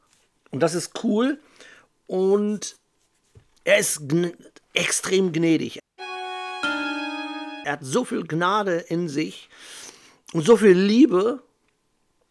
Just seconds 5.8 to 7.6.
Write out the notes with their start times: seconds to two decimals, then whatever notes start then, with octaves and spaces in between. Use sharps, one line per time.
5.99 F#4 G#5
6.63 D4 D#4 F6 G7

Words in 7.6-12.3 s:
Er hat so viel Gnade in sich und so viel Liebe,